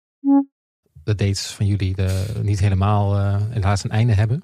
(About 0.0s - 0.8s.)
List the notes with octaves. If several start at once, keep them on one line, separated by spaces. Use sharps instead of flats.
C#4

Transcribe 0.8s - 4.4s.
de dates van jullie de, niet helemaal eh, helaas een einde hebben.